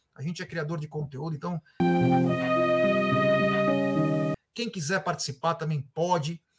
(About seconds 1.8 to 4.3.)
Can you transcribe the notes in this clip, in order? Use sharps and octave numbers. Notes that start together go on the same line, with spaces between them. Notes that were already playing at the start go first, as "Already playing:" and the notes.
Already playing: F3 G#3 C4 G5
C3
C4 D#5
F4
G3
C#3
G3
C#4
D#3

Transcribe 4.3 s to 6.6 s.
quem quiser participar também pode.